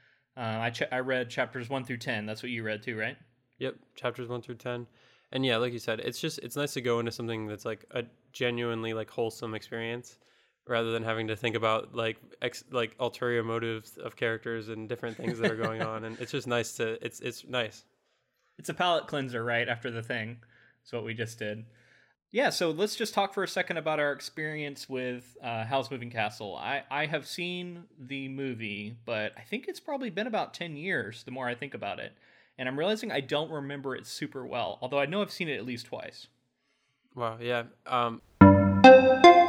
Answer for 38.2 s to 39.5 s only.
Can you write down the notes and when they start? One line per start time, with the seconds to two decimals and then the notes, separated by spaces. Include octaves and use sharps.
38.41 G2
38.84 C4
39.24 F4